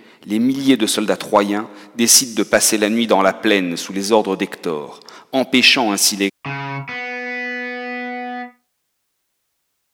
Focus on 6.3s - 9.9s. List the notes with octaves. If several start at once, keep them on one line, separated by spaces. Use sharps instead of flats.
C#3
B3